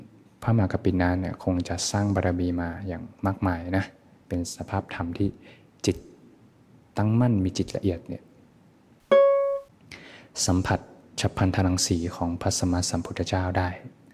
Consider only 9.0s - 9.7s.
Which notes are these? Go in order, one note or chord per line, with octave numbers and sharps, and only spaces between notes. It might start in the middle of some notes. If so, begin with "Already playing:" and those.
C#5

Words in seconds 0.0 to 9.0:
พระมหากปินานเนี่ยคงจะสร้างบารมีมาอย่างมากมายนะเป็นสภาพธรรมที่จิตตั้งมั่นมีจิตละเอียดเนี่ย